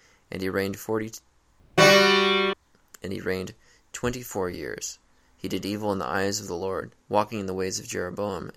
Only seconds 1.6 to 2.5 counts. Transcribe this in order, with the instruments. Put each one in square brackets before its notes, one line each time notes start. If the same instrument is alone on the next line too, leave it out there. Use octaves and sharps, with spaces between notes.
[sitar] G3 F#4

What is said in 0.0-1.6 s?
and he reigned forty,